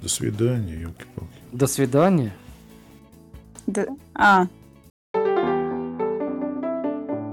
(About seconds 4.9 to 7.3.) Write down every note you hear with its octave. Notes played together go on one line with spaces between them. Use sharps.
G3 A4
G4
F4
E2 G4
E2
G3 A4
D4
F2
D4
F2
E4
A3 D4
A2 D4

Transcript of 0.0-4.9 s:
До свидания, елки-палки. До свидания. Да. А,